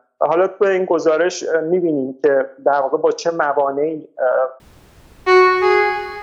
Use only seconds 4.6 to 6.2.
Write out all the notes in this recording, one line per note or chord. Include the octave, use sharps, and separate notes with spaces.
F#4
G#4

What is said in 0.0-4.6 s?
حالا تو این گزارش می‌بینیم که در واقع با چه موانعی